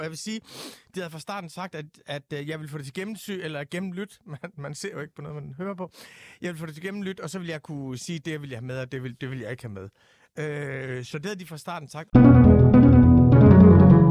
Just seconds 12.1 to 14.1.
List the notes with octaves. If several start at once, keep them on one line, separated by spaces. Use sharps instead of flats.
B2 B3
C#4
E2 B3
E2 G#3
B2
B2 B3
C#4
E2 B3
E2
B2
C#3 C#4
G#3
F#2 F#3
F#2 G#3
E3
C#3 F#3
C#3 E3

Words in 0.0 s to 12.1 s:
Og jeg vil sige, de havde fra starten sagt, at, at øh, jeg ville få det til gennemsy, eller gennemlyt. Man, man ser jo ikke på noget, man hører på. Jeg ville få det til gennemlyt, og så ville jeg kunne sige, det vil jeg have med, og det vil, det vil jeg ikke have med. Øh, så det havde de fra starten sagt.